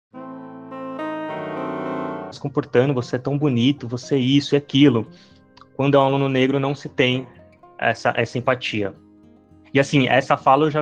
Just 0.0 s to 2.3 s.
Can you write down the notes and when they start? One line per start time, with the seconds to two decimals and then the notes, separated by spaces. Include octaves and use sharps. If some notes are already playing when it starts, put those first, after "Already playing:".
0.14 A2 E3 A3 C4
0.43 C4
0.71 C4
0.99 D#4
1.28 G2 D#3 F#3 A3
1.56 C4
1.85 C4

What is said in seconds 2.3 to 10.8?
se comportando, você é tão bonito, você é isso e aquilo. Quando é um aluno negro, não se tem essa, essa empatia. E assim, essa fala eu já